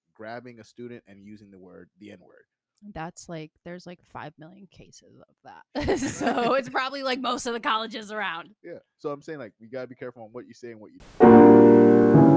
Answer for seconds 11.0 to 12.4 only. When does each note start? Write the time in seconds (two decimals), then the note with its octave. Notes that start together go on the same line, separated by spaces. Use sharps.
11.20 A#2 G3 A#3 D4 F#4
12.14 C#3 E3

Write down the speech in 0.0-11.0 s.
grabbing a student and using the word the N word. That's like there's like five million cases of that. so it's probably like most of the colleges around. Yeah. So I'm saying like we gotta be careful on what you say and what you